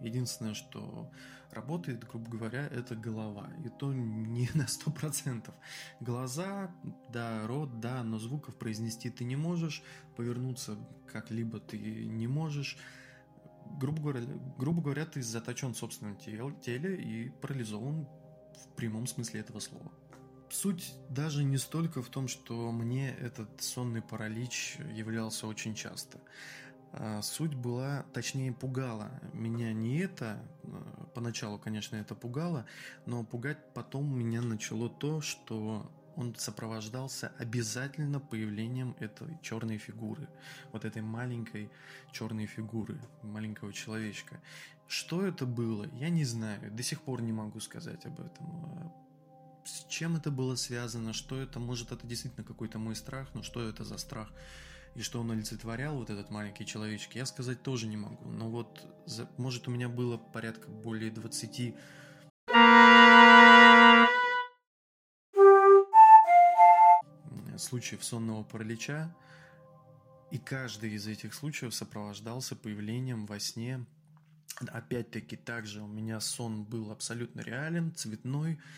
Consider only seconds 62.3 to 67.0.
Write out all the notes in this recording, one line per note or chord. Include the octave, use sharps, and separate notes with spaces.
A#3 B4 A#5
G4
A5
F5
F5 A5